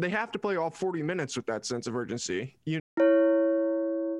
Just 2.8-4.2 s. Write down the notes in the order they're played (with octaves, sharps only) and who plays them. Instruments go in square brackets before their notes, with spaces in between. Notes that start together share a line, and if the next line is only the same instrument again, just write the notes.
[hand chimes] E4 C#5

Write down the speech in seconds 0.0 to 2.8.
they have to play all 40 minutes with that sense of urgency, you